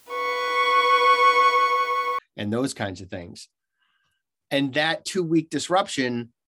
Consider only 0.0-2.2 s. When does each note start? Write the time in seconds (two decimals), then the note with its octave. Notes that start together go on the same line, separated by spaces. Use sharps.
0.12 B4 C#6